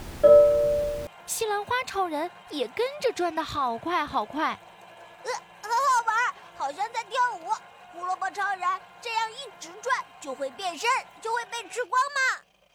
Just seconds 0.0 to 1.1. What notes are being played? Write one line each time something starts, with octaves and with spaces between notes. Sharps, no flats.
F4 A#4 D5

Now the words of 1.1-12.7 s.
西兰花超人也跟着转的好快好快。呃很好玩，好像在跳舞。胡萝卜超人这样一直转，就会变身，就会被吃光吗？